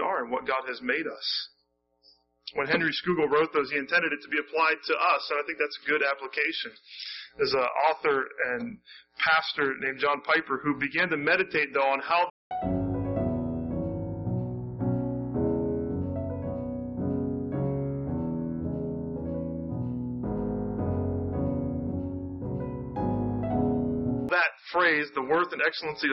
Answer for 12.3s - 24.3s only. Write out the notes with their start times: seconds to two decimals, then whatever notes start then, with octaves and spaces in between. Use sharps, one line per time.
12.51 F#5
12.62 G#1 F#2 F#3 C#4 E5
12.94 B4
13.05 C#5
13.16 E2 C#3 F#3 B3 E5
13.70 G#1 F#2 E3 C#5
14.25 B1 B2 F#3
14.79 B1 B2 F#3 C#4
15.34 E2 C#3 E3 G#3
15.89 F#1 F#2 F#3 B3
16.02 C#5
16.16 E5
16.30 B4
16.42 B1 B2 B3 C#5
16.97 F#2 C#3 G#3 B3
17.52 C#2 C#3 F#3 C#5
18.06 E1 E2 E3
18.60 E2 C#3 G#3
19.14 E2 E3 C#4 B4
19.25 C#5
19.34 B4
19.69 B1 B2 B3
20.23 G#1 G#2 G#3 B3
20.78 F#1 F#2 C#3 G#3 B3
21.33 E1 E2 C#3 F#3 B3 C#5
21.87 F#2 F#3 C#4
22.41 C#2 B2 F#3 B4
22.60 B4
22.96 G#1 G#2 F#3 B3 G#5
23.43 E5
23.50 E2 C#3 G#3 B3 F#5
24.05 B2 G#3 C#4